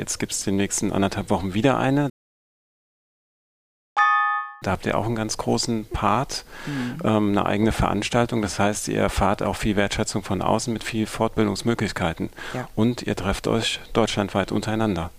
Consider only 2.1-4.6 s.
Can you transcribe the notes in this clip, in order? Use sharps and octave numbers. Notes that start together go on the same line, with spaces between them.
G#5 C#6 D#6 A6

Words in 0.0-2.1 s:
Jetzt gibt es den nächsten anderthalb Wochen wieder eine.